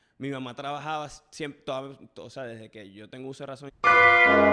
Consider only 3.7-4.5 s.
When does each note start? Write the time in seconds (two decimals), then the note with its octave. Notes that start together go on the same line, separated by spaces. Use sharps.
3.84 F4 B4 D6 F#6
4.24 F#2 G#3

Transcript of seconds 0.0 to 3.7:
mi mamá trabajaba siempre, toda- to- o sea, desde que yo tengo uso de razón